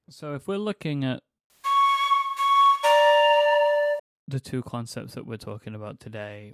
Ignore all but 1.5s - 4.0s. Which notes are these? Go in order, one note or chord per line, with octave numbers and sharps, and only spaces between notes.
C#6
C#6
D5 A#5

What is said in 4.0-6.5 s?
the two concepts that we're talking about today.